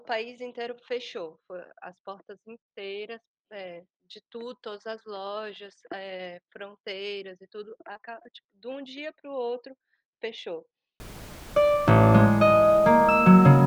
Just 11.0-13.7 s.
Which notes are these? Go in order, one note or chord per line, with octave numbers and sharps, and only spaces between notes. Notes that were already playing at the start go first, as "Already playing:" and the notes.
D5
A1
G#3
D#5
A#3
E6
F#3
C#3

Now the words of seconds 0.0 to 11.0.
país inteiro fechou, as portas inteiras, eh, de tudo, todas as lojas, eh, fronteiras e tudo, aca tipo, de um dia para o outro fechou.